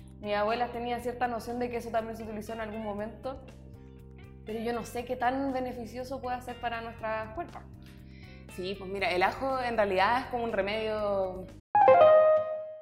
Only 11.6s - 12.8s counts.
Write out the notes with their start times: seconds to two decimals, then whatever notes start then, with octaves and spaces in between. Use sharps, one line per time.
11.75 G#5
11.81 G5
11.88 C5
11.94 F5
12.01 D#5